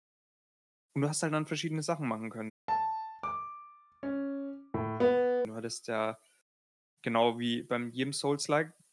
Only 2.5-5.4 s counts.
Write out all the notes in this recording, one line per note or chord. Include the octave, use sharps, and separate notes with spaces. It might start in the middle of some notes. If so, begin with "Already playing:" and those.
A5
D6
C#4
A2
B3